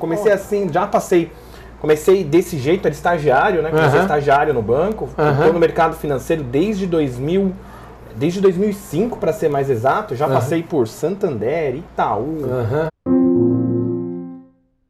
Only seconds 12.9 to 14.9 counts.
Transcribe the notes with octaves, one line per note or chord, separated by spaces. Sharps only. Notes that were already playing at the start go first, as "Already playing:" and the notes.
F3 C4
F3
A#2
A#2
F3
F3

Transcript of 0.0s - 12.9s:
Comecei oh. assim, já passei. Comecei desse jeito, era estagiário, né? Comecei uhum. estagiário no banco. Uhum. no mercado financeiro desde 2000 desde 2005, para ser mais exato, já uhum. passei por Santander, Itaú, uhum.